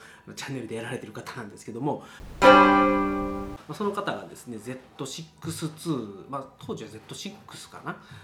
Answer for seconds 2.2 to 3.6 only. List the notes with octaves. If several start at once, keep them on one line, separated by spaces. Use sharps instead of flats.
G3 C#4 D4 C5 G5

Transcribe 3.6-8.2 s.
その方がですね Z6-2、まあ、当時は Z6 かな？